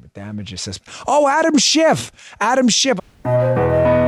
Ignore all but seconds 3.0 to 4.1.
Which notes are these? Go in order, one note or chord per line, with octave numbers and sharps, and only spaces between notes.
B2 D#5
C5
E2 B4
D#5
B3